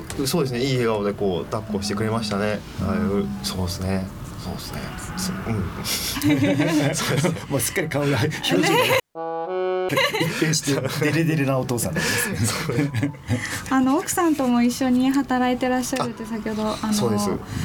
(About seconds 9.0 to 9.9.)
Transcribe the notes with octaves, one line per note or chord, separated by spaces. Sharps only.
E3
F#3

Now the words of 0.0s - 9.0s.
うそうですね。いい笑顔でこう抱っこしてくれましたね、うん、そうですねそうですね。うん。そうですね。もうすっかり顔が表情が